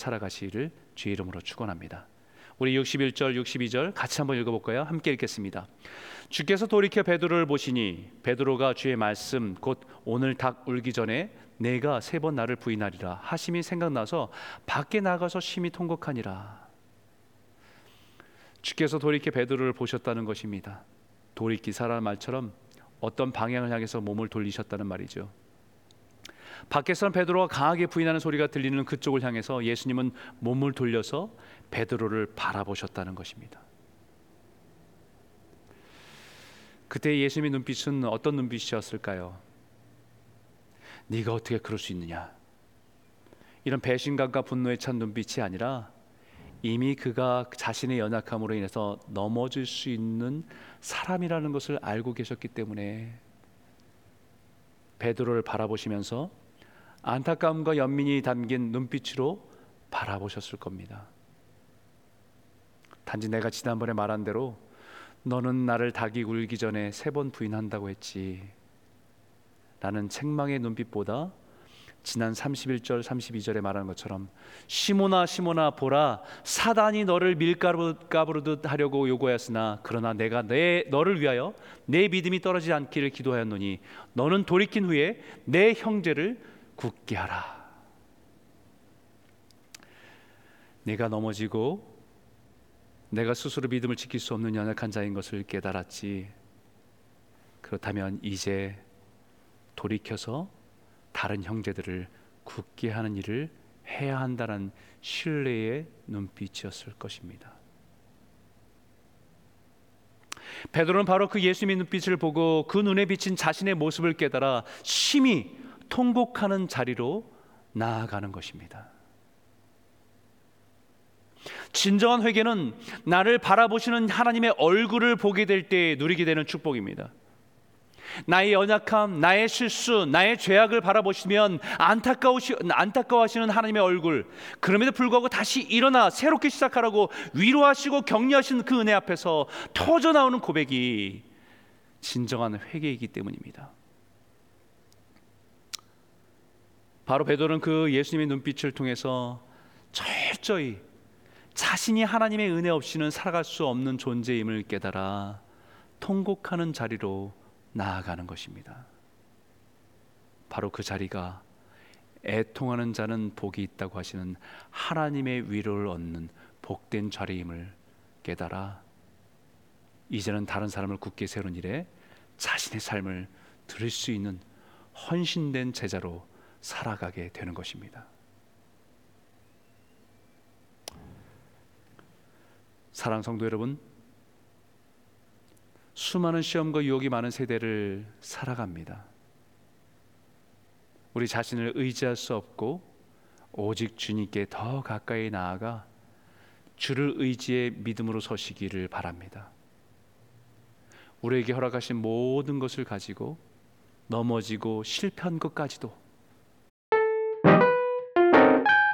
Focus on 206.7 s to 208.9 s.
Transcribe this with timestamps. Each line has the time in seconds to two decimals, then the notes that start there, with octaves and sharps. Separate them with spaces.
206.92 A4
207.44 D#3 F3 G3 A#3 G4 D#5
207.61 B4
208.16 F4
208.33 C4 C#4 D#4 F#4 A4 A#4
208.66 G#5 G6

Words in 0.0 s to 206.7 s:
살아가시기를 주의 이름으로 축원합니다. 우리 61절 62절 같이 한번 읽어 볼까요? 함께 읽겠습니다. 주께서 돌이켜 베드로를 보시니 베드로가 주의 말씀 곧 오늘 닭 울기 전에 내가 세번 나를 부인하리라 하심이 생각나서 밖에 나가서 심히 통곡하니라. 주께서 돌이켜 베드로를 보셨다는 것입니다. 돌이키사라는 말처럼 어떤 방향을 향해서 몸을 돌리셨다는 말이죠. 밖에서는 베드로가 강하게 부인하는 소리가 들리는 그쪽을 향해서 예수님은 몸을 돌려서 베드로를 바라보셨다는 것입니다. 그때 예수님의 눈빛은 어떤 눈빛이었을까요? 네가 어떻게 그럴 수 있느냐? 이런 배신감과 분노에 찬 눈빛이 아니라 이미 그가 자신의 연약함으로 인해서 넘어질 수 있는 사람이라는 것을 알고 계셨기 때문에 베드로를 바라보시면서 안타까움과 연민이 담긴 눈빛으로 바라보셨을 겁니다. 단지 내가 지난번에 말한 대로 너는 나를 닭이 굴기 전에 세번 부인한다고 했지. 라는 책망의 눈빛보다 지난 31절 32절에 말하는 것처럼 시모나 시모나 보라 사단이 너를 밀가루가부르듯 하려고 요구하였으나 그러나 내가 내 너를 위하여 내 믿음이 떨어지지 않기를 기도하였노니 너는 돌이킨 후에 내 형제를 굳게 하라. 내가 넘어지고 내가 스스로 믿음을 지킬 수 없는 연약한 자인 것을 깨달았지. 그렇다면 이제 돌이켜서 다른 형제들을 굳게 하는 일을 해야 한다는 신뢰의 눈빛이었을 것입니다. 베드로는 바로 그 예수님의 눈빛을 보고 그 눈에 비친 자신의 모습을 깨달아 심히 통곡하는 자리로 나아가는 것입니다. 진정한 회개는 나를 바라보시는 하나님의 얼굴을 보게 될때 누리게 되는 축복입니다. 나의 연약함, 나의 실수, 나의 죄악을 바라보시면 안타까우시, 안타까워하시는 하나님의 얼굴, 그럼에도 불구하고 다시 일어나 새롭게 시작하라고 위로하시고 격려하시는 그 은혜 앞에서 터져 나오는 고백이 진정한 회개이기 때문입니다. 바로 베드로는 그 예수님의 눈빛을 통해서 철저히 자신이 하나님의 은혜 없이는 살아갈 수 없는 존재임을 깨달아 통곡하는 자리로 나아가는 것입니다. 바로 그 자리가 애통하는 자는 복이 있다고 하시는 하나님의 위로를 얻는 복된 자리임을 깨달아 이제는 다른 사람을 굳게 세우는 일에 자신의 삶을 들을 수 있는 헌신된 제자로 살아가게 되는 것입니다. 사랑 성도 여러분, 수많은 시험과 유혹이 많은 세대를 살아갑니다. 우리 자신을 의지할 수 없고 오직 주님께 더 가까이 나아가 주를 의지해 믿음으로 서시기를 바랍니다. 우리에게 허락하신 모든 것을 가지고 넘어지고 실패한 것까지도